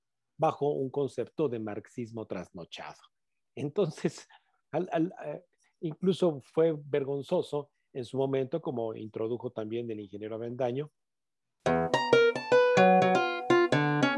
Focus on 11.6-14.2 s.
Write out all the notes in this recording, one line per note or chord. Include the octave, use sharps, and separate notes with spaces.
E2
A#5
A#4
A5
B4
F#3
F#3
F4
F4
D3
C#4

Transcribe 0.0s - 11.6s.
bajo un concepto de marxismo trasnochado. Entonces, eh, incluso fue vergonzoso en su momento, como introdujo también el ingeniero Avendaño,